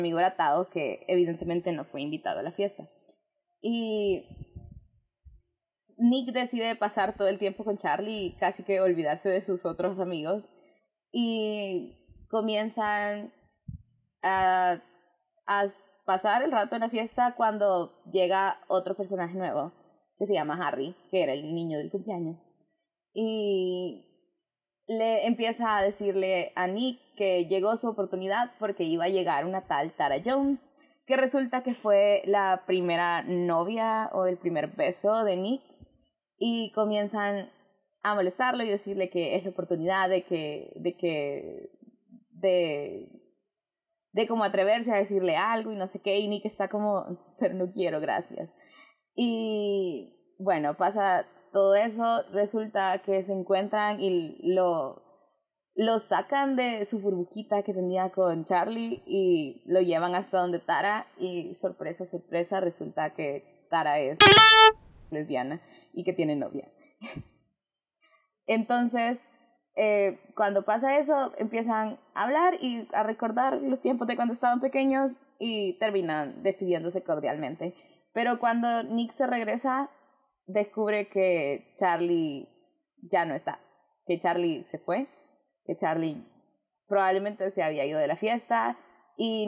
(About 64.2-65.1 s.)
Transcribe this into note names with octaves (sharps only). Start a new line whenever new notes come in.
G#4
G4
G#4
A4